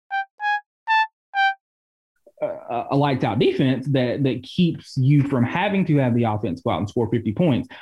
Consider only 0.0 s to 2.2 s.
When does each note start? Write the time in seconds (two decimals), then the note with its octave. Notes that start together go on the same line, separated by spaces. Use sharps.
0.11 G5
0.42 G#5
0.89 A5
1.35 G5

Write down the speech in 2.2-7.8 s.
a, lights out defense that that keeps you from having to have the offense go out and score 50 points.